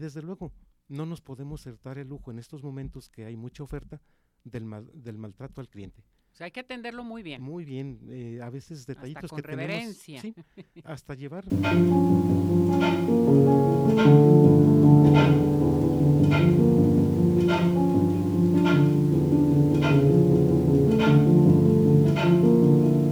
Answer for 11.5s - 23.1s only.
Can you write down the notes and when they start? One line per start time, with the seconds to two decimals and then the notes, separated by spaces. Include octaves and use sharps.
11.51 G2
11.71 F3
11.91 C#4
12.10 G2
12.30 G2
12.49 F3
12.69 C#4
12.88 E3
13.08 A#3
13.27 C#3
13.46 C#4
13.66 E3
13.85 A3
14.05 D3
14.24 F3
14.44 G2
14.64 A3
14.83 D3
15.03 E2
15.22 D3
15.42 G3
15.61 E2
15.81 E2
16.00 D3
16.20 G2
16.39 F3
16.58 A#3
16.78 G2
16.97 G2
17.17 F3
17.36 F4
17.56 F3
17.75 C#4
17.94 G2
18.14 F4
18.34 F3
18.54 D4
18.73 D3
18.93 G3
19.11 E2
19.32 D4
19.51 D3
19.70 E2
19.90 C#3
20.09 F3
20.29 E2
20.48 E2
20.68 C#3
20.87 A3
21.07 D3
21.26 F3
21.45 G2
21.65 A3
21.85 D3
22.04 E4
22.23 F3
22.43 A#3
22.62 D3
22.82 E4